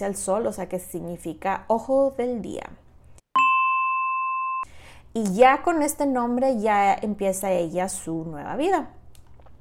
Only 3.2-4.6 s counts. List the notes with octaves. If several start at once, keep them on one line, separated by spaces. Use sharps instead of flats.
C6 E7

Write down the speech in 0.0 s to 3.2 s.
al sol, o sea que significa ojo del día.